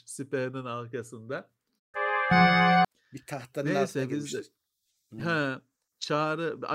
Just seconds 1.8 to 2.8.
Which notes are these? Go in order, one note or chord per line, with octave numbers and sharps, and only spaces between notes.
G#4 C5 D5
F3 F#5